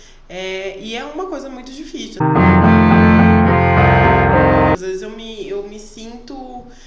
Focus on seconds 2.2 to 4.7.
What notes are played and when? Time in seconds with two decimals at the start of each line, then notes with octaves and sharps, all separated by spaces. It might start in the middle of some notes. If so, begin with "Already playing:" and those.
Already playing: C3 D#3
2.35 F2 F#3
2.63 F2 A3
2.91 F2
3.19 F2
3.47 C3 F3
3.76 C2
4.04 C3
4.32 D#3 C4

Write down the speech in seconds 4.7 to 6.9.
Às vezes eu me, eu me sinto